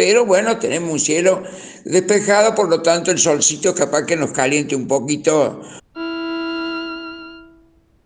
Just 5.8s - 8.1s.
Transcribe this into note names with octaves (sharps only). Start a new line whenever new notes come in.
E4 F6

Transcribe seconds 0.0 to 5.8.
pero bueno, tenemos un cielo despejado, por lo tanto el solcito capaz que nos caliente un poquito